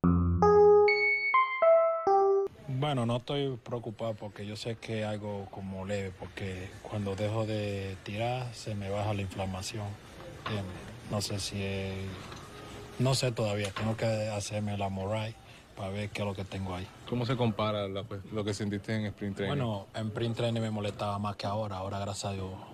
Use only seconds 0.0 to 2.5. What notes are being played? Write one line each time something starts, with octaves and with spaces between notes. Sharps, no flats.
F2
G#4
C#7
C6
E5
G4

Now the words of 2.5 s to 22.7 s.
Bueno, no estoy preocupado porque yo sé que es algo como leve, porque cuando dejo de tirar se me baja la inflamación. ¿entiendes? No sé si es... No sé todavía, tengo que hacerme la moray para ver qué es lo que tengo ahí. ¿Cómo se compara la, pues, lo que sentiste en sprint training? Bueno, en sprint training me molestaba más que ahora. Ahora, gracias a Dios,